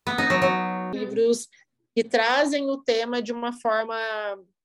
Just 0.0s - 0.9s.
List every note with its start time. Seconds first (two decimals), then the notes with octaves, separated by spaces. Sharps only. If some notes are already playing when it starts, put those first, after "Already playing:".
0.07 B3
0.18 D#4
0.30 F#3
0.42 F#3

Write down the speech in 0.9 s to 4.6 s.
livros que trazem o tema de uma forma